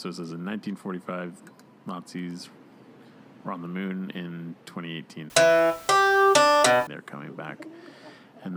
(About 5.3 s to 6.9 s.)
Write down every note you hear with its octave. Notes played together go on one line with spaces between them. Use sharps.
E3
G4
D4
B2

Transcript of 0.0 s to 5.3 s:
So it says in 1945 nazis were on the moon. In 2018